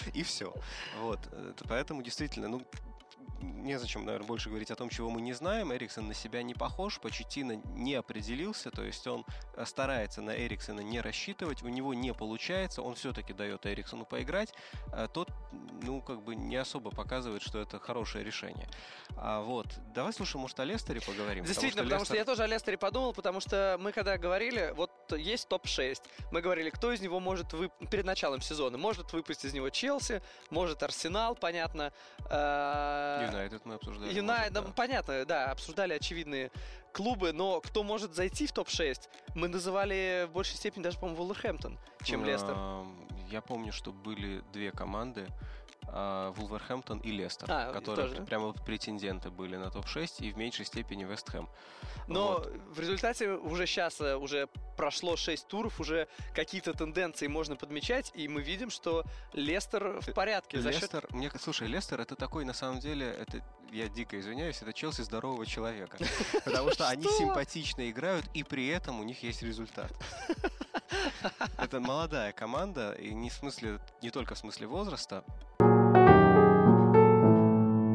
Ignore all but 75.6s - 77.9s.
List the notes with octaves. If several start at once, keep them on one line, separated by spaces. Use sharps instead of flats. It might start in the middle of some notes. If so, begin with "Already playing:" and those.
Already playing: A#2 F#3 G#4
F#4
F#2 D#3 F#3 G4
G#4
A#2 F#3
A4
A2 E3